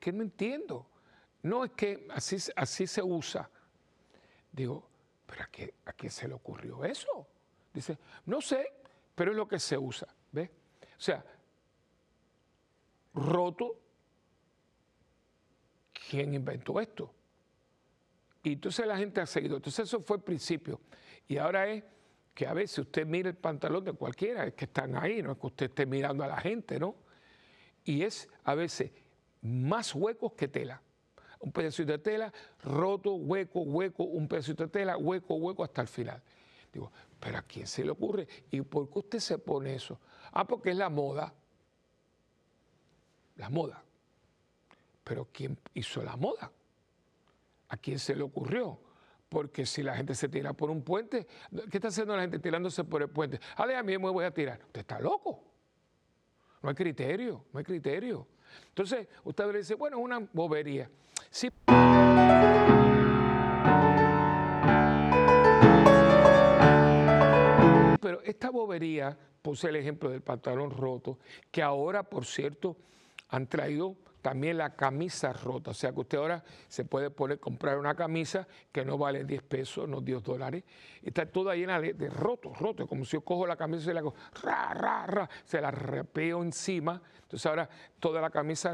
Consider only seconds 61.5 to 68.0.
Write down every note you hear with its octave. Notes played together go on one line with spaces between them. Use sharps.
E2 B2 B4
D5
F#5
E5
G#4
G#4
C#2 B2 G#4
F#2 D3 F#4
A4
A4
D2 D3
B4
B4
A4
C#2 C#3 E3 A4
C#5
D5
C#5
D5
D2 D3
E5
C#5
B4
A4
C#2 C#3 E3 B4
A4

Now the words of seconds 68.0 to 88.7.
pero esta bobería, puse el ejemplo del pantalón roto, que ahora, por cierto, han traído también la camisa rota. O sea que usted ahora se puede poner, comprar una camisa que no vale 10 pesos, no 10 dólares. Está toda llena de, rotos, rotos. Como si yo cojo la camisa y la cojo, ra, ra, ra, se la repeo encima. Entonces ahora toda la camisa